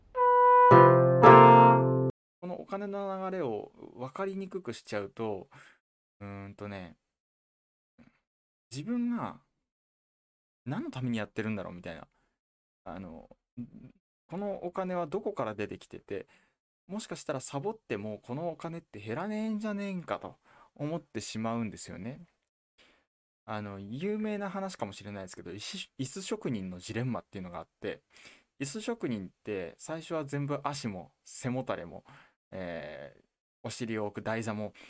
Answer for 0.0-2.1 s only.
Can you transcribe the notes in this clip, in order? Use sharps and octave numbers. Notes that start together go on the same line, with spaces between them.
B4
C3 F3
C3 A#3 F4 A4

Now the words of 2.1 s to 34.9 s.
このお金の流れを分かりにくくしちゃうと、うーんとね、自分が何のためにやってるんだろうみたいな。あの、このお金はどこから出てきてて、もしかしたらサボってもこのお金って減らねえんじゃねえんかと思ってしまうんですよね。あの、有名な話かもしれないですけど、椅子職人のジレンマっていうのがあって、椅子職人って最初は全部足も背もたれも、えー、お尻を置く台座も